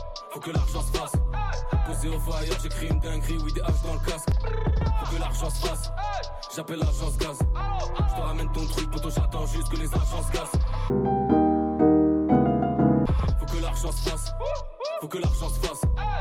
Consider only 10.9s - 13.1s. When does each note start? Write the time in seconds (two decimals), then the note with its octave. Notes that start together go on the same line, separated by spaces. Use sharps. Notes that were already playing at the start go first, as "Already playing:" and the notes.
Already playing: C#2 B2 G3
11.05 G5
11.29 D#2 D#3 G3 A#3 D#4 G5
11.79 D#2 D#3 G3 A#3 D#4 F#5
12.29 D#2 C#3 E3 G#3 B3 F#5
12.45 F5
12.62 F5
12.78 D#2 C#3 E3 G#3 B3 F5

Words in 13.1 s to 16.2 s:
Faut que l'argent se fasse. Faut que l'argent se fasse.